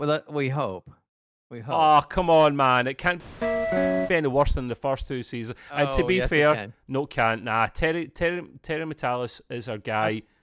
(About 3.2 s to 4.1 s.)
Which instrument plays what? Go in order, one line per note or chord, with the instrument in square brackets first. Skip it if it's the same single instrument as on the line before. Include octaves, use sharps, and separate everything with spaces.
[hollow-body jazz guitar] A#3 [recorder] E5
[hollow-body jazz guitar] F#3 C#4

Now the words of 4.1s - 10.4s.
be any worse than the first two seasons. and to Oh, be yes, it fair, can. no, it can't. Nah, Terry, Terry, Terry Matalas is our guy